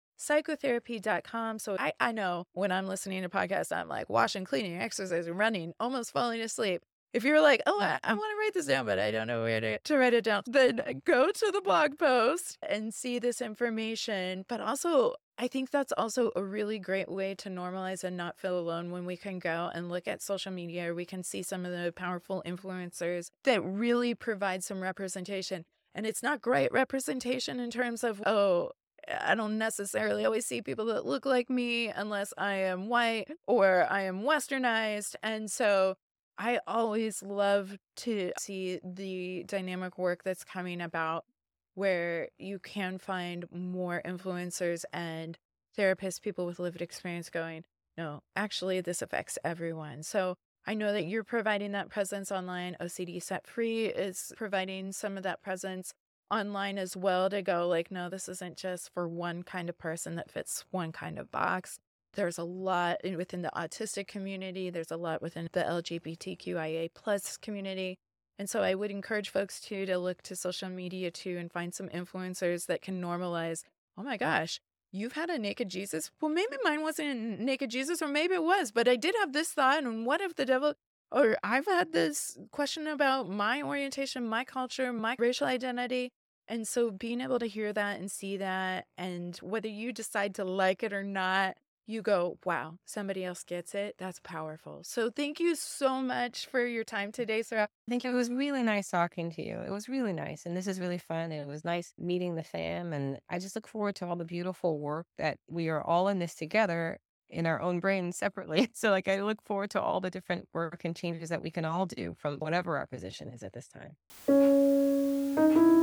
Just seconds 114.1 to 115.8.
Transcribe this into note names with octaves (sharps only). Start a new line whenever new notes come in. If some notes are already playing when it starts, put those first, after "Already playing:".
C#4
D#4
E4